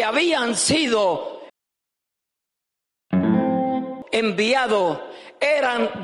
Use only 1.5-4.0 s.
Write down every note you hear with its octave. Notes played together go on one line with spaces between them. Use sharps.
F#2
A2
C4